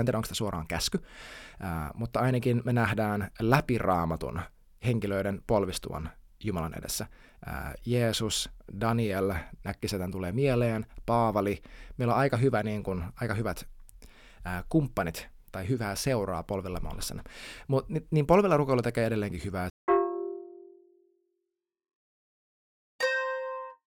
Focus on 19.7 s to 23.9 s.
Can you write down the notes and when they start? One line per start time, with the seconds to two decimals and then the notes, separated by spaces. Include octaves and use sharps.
19.88 F4 G4 D5 F5 A#5 E6
23.00 C5 A#5